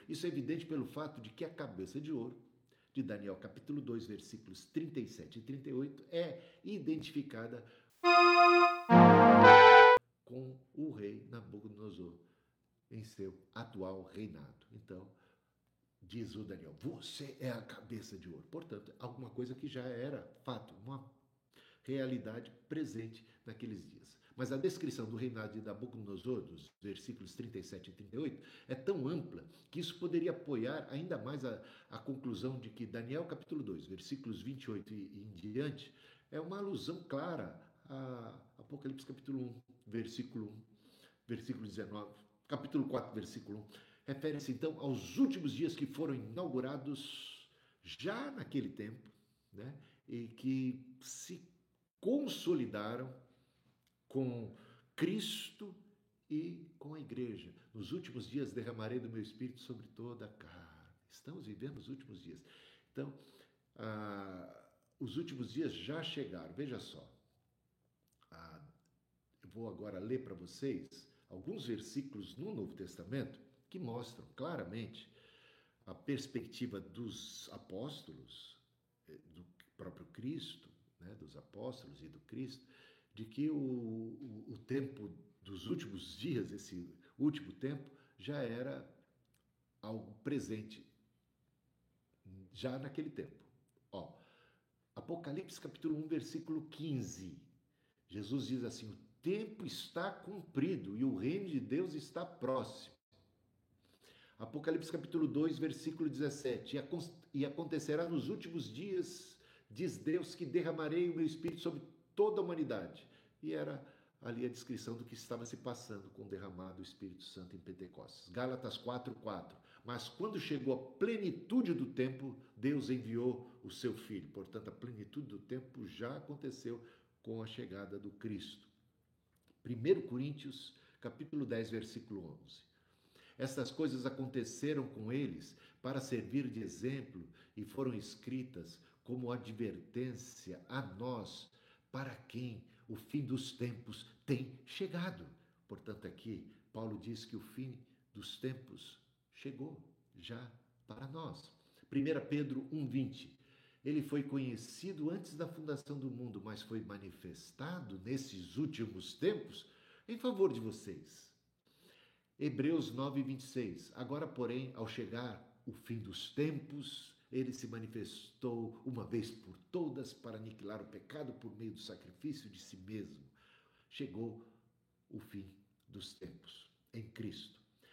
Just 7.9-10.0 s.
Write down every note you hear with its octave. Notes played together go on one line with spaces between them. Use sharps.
F4 D#6 D#7
G#2 F3 A#3
A4 B4 F#5 G5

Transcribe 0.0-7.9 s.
Isso é evidente pelo fato de que a cabeça de ouro de Daniel, capítulo 2, versículos 37 e 38, é identificada